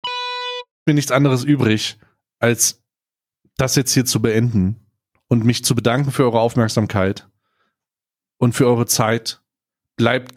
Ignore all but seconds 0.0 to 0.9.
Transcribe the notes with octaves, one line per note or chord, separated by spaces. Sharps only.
B4 B5